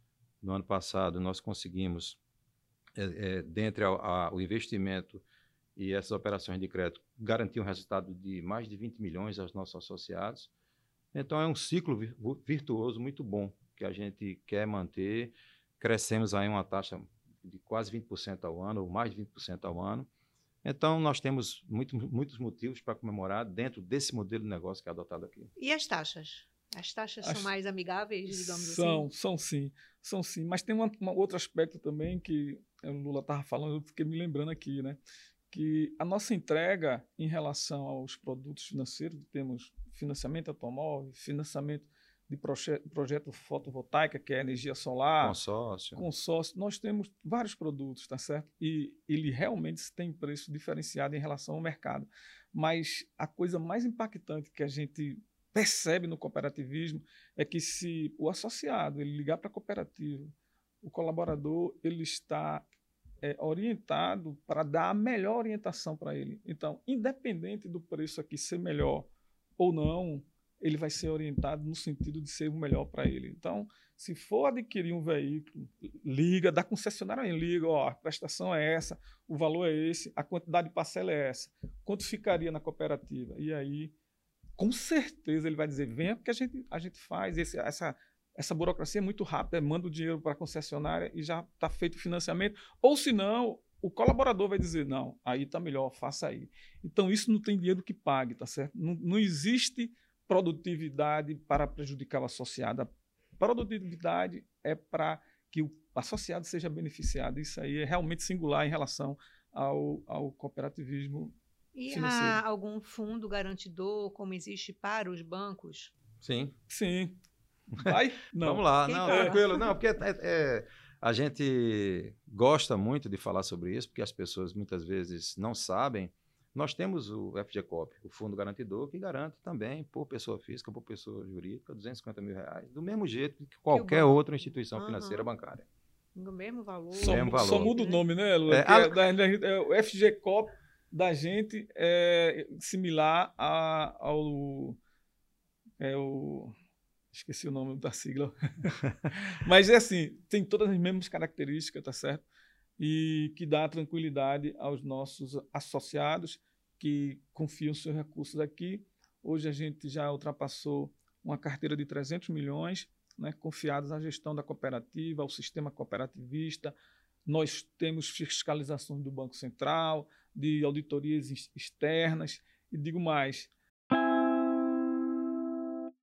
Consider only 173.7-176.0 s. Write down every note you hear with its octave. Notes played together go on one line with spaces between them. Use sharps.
C4 E4 G#5